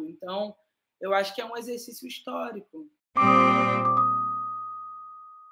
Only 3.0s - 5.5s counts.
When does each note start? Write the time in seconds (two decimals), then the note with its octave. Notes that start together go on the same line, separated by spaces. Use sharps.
3.17 A#2 G3 C4 D6
3.27 D#6
3.36 D6
3.85 D6
3.97 D#6